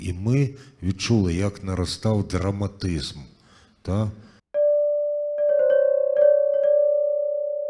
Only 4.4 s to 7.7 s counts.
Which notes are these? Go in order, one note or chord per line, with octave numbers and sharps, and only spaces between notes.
D5
D5
C#5
C5
C#5
D5
C#5
C#5
D5